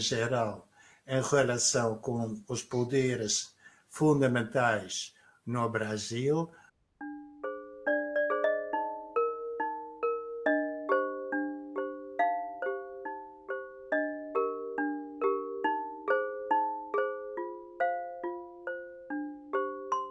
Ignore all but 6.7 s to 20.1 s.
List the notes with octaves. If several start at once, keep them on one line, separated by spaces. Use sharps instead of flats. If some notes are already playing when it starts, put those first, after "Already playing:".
D4
G#4 C5
D4 D5
D5
G#4 C5
D#5
D#4
A#4
D#4
A#4
D4 D#5
G4 C5
D4
G4 C5
D#4 F5
G4 C5
D#4
G4 C5
D4 D#5
G4 A#4
D4
G4 A#4
D#4
G#4 C5
D#4
G#4 C5
F4
C5 F5
F4
C5
D4
G4 C5
C6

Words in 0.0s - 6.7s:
geral em relação com os poderes fundamentais no Brasil,